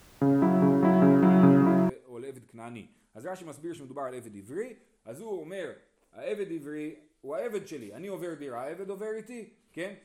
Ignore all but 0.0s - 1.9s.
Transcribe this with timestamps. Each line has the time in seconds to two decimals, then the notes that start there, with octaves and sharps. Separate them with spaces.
0.21 C#3
0.42 F#3 E4
0.62 C#3
0.83 F#3 E4
1.02 C#3
1.23 F#3 E4
1.43 C#3
1.62 F#3 E4